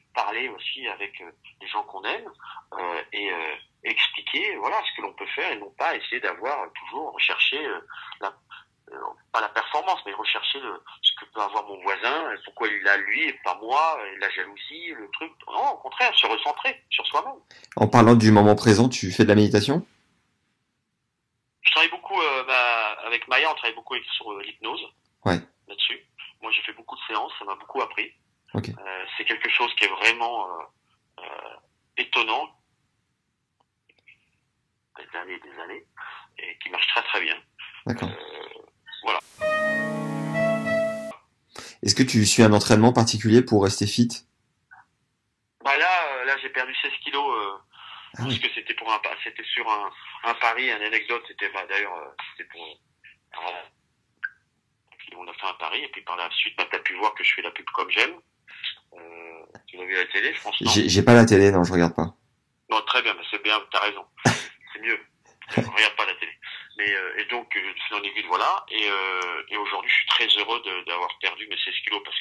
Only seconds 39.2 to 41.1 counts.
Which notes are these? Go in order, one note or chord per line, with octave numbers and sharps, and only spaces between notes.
D#3 A3 C#4 D#5
E5
E5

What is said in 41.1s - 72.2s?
Est-ce que tu suis un entraînement particulier pour rester fit? Bah là, euh, là j'ai perdu 16 kilos euh, Ah parce oui. que c'était pour un, c'était sur un, un pari, une anecdote. C'était bah, d'ailleurs, euh, c'était pour. voilà. Et puis on a fait un pari et puis par la suite, bah, t'as pu voir que je fais la pub comme j'aime. Euh, tu l'as vu à la télé, je pense. J'ai pas la télé, non, je regarde pas. non très bien, mais c'est bien, t'as raison. c'est mieux. Regarde pas la télé. Mais euh, et donc dans les guides, voilà. Et, euh, et aujourd'hui, je suis très heureux de- d'avoir perdu mes 16 kilos parce